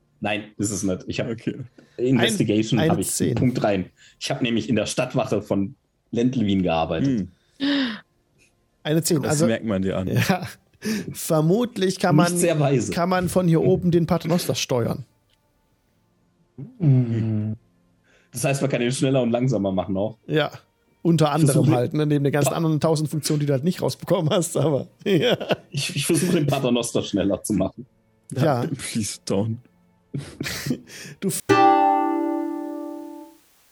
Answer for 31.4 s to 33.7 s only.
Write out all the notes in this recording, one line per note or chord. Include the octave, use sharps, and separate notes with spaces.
D4 E4 G4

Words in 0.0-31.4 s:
Nein, ist es nicht. Ich habe Okay. Investigation habe ich Zehn. Punkt rein. Ich habe nämlich in der Stadtwache von Lentlwin gearbeitet. Hm, Eine 10. das Also, merkt man dir an. ja. Vermutlich kann man, Nicht sehr weise. kann man von hier oben den Paternoster steuern. Das heißt, man kann ihn schneller und langsamer machen auch. Ja. Unter anderem Versuche- halt, ne? neben den ganzen anderen tausend Funktionen, die du halt nicht rausbekommen hast, aber ja. Ich, ich versuche den Paternoster schneller zu machen. Ja. Please don't. Du,